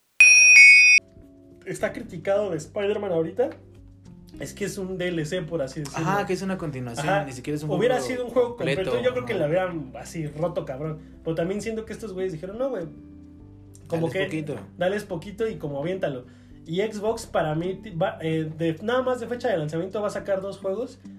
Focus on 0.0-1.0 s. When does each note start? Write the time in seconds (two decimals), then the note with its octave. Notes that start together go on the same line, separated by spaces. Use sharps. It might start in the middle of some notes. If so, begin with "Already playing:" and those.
0.20 D#7
0.56 C#7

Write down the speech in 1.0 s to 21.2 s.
está criticado de Spider-Man ahorita es que es un DLC, por así decirlo. Ajá, que es una continuación. Ajá. Ni siquiera es un Hubiera juego sido un juego completo, yo creo que la hubieran así roto cabrón. Pero también siento que estos güeyes dijeron, no, güey. Como Dales que poquito. dales poquito y como aviéntalo. Y Xbox para mí, va, eh, de, nada más de fecha de lanzamiento va a sacar dos juegos,